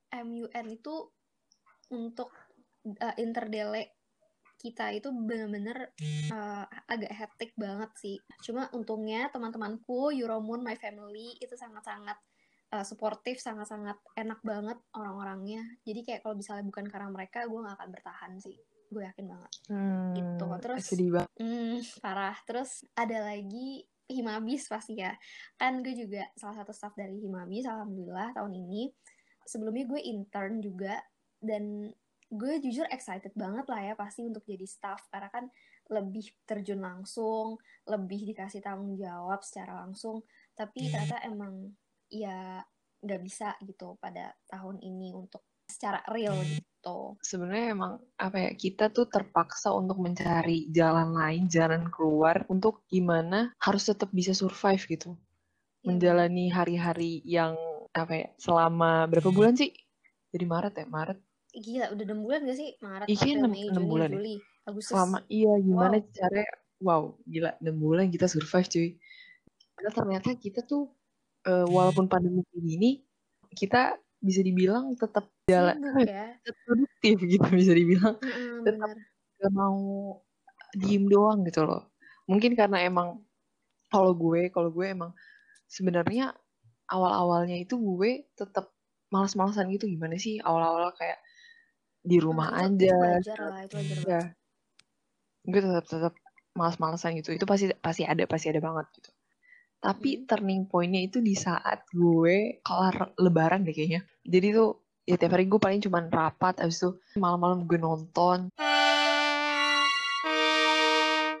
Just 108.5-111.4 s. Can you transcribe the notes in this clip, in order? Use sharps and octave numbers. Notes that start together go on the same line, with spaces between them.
D4 E5 G5 F#6
C#6 F6 B6
D#4 A#4 A#5 D6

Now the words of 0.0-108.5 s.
MUN itu untuk uh, interdele kita itu bener-bener uh, agak hektik banget sih. Cuma untungnya teman-temanku Euromoon My Family itu sangat-sangat uh, suportif, sangat-sangat enak banget orang-orangnya. Jadi kayak kalau misalnya bukan karena mereka, gue gak akan bertahan sih. Gue yakin banget. Gitu. Terus sedih banget Hmm, parah. Terus ada lagi Himabis pasti ya. Kan gue juga salah satu staff dari Himabis, alhamdulillah tahun ini. Sebelumnya gue intern juga dan gue jujur excited banget lah ya pasti untuk jadi staff karena kan lebih terjun langsung, lebih dikasih tanggung jawab secara langsung. Tapi ternyata emang ya nggak bisa gitu pada tahun ini untuk secara real gitu. Sebenarnya emang apa ya kita tuh terpaksa untuk mencari jalan lain jalan keluar untuk gimana harus tetap bisa survive gitu. Iya. menjalani hari-hari yang apa ya selama berapa bulan sih? Jadi Maret ya Maret. Gila udah enam bulan gak sih? Maret iya, April Mei Juni bulan. Ya? Juli Agustus. Selama iya gimana wow. cara wow gila enam bulan kita survive cuy. Karena ternyata kita tuh uh, walaupun pandemi ini kita bisa dibilang tetap jalan ya. produktif gitu bisa dibilang mm, tetap gak mau diem doang gitu loh mungkin karena emang kalau gue kalau gue emang sebenarnya awal-awalnya itu gue tetap malas-malasan gitu gimana sih awal-awal kayak di rumah nah, aja. Itu wajar lah, itu wajar ya. Gue tetap tetap malas-malasan gitu. Itu pasti pasti ada, pasti ada banget gitu. Tapi turning pointnya itu di saat gue kelar lebaran deh kayaknya. Jadi tuh ya tiap hari gue paling cuman rapat, abis itu malam-malam gue nonton,